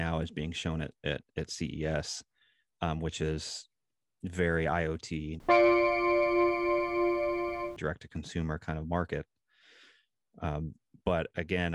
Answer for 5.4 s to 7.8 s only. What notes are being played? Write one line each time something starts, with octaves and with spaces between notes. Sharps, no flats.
F4 D5 C6 C#7 D7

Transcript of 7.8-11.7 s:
direct to consumer kind of market. Um, but again,